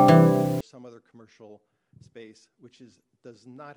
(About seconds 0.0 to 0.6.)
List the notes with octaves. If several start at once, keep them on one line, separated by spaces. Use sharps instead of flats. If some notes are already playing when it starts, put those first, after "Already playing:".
Already playing: C3 G3 D4 G4
E3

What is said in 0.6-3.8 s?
some other commercial space, which is, does not